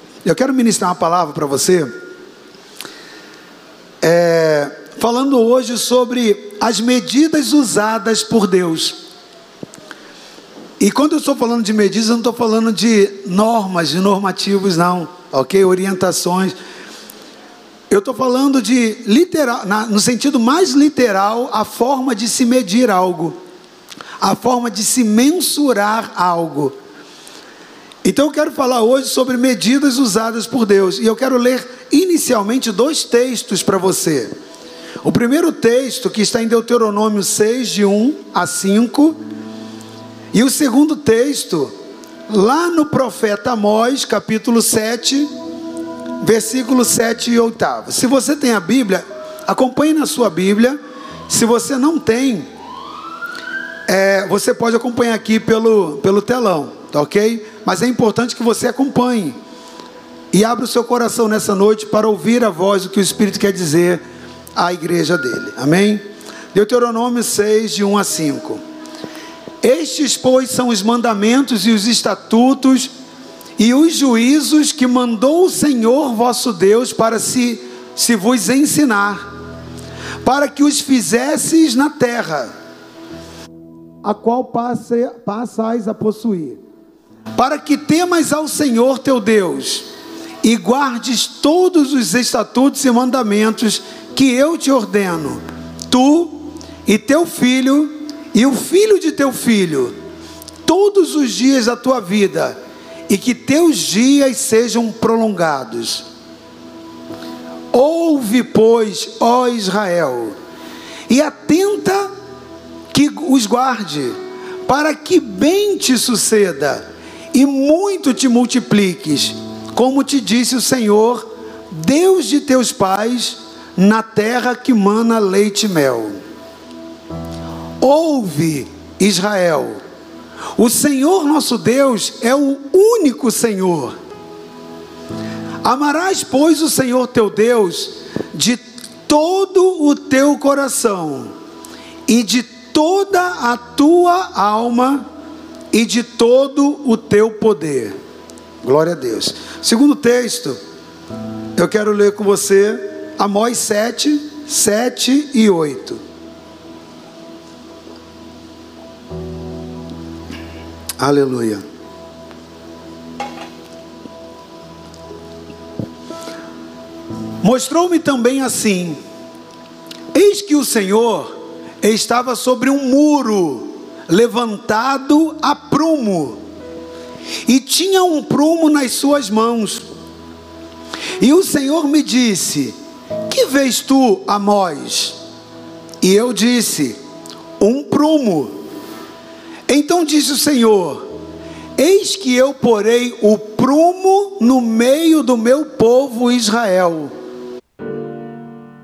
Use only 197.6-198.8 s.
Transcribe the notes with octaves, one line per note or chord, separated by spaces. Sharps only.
D3 G3 A#3 F4